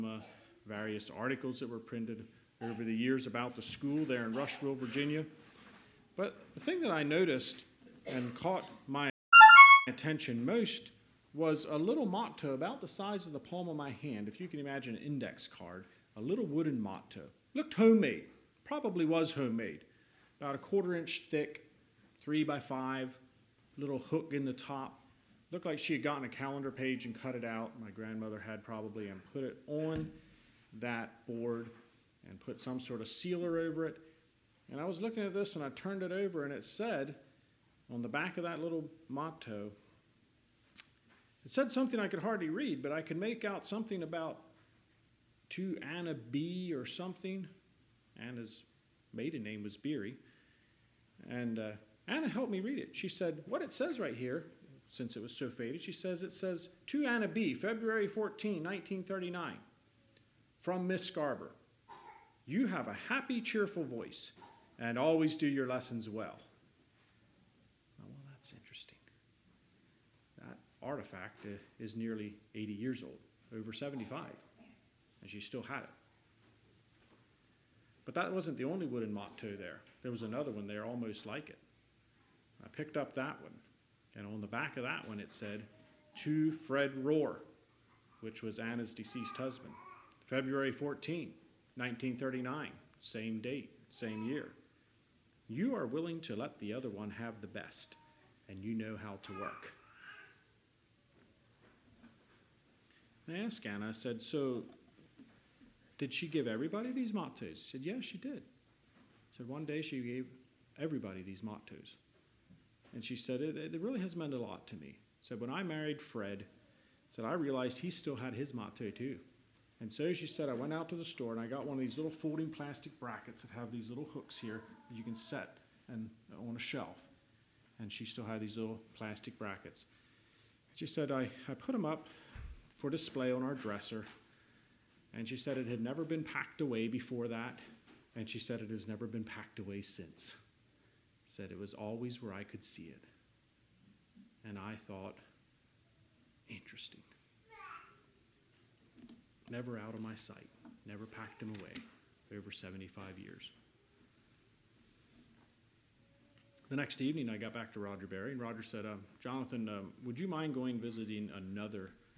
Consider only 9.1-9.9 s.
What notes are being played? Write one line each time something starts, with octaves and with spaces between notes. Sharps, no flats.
F6
A5
F6
C#6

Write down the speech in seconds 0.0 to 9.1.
uh, various articles that were printed over the years about the school there in Rushville, Virginia. But the thing that I noticed and caught my